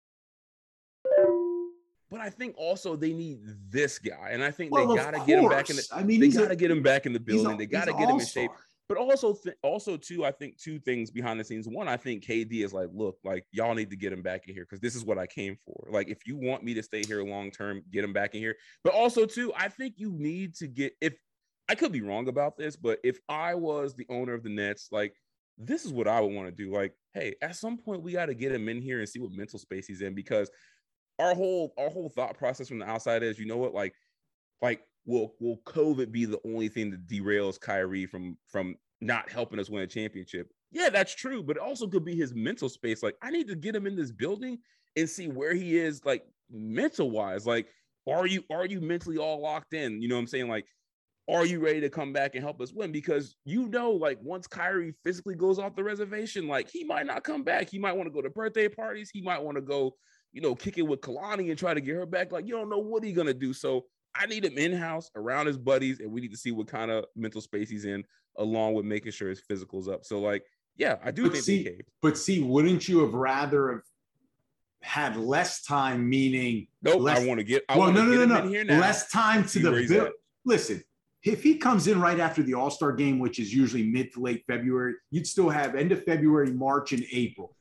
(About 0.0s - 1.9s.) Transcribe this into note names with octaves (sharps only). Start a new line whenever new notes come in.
C5
D5
F#4
F4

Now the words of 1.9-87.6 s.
But I think also they need this guy, and I think well, they got to get him back in the. I mean, they got to get him back in the building. A, they got to get him in shape. But also, th- also too, I think two things behind the scenes. One, I think KD is like, look, like y'all need to get him back in here because this is what I came for. Like, if you want me to stay here long term, get him back in here. But also too, I think you need to get if I could be wrong about this, but if I was the owner of the Nets, like this is what I would want to do. Like, hey, at some point we got to get him in here and see what mental space he's in because our whole our whole thought process from the outside is, you know what, like, like will will COVID be the only thing that derails Kyrie from from not helping us win a championship? Yeah, that's true, but it also could be his mental space. Like, I need to get him in this building and see where he is, like mental wise. Like, are you are you mentally all locked in? You know what I'm saying? Like, are you ready to come back and help us win? Because you know, like once Kyrie physically goes off the reservation, like he might not come back. He might want to go to birthday parties. He might want to go, you know, kick it with Kehlani and try to get her back. Like you don't know what he's gonna do. So I need him in house around his buddies, and we need to see what kind of mental space he's in, along with making sure his physical's up. So like, yeah, I do but think see, But see, wouldn't you have rather have had less time? Meaning, nope. Less, I want to get. I well, no, no, no, no. Less time to the build. Listen, if he comes in right after the All Star game, which is usually mid to late February, you'd still have end of February, March, and April.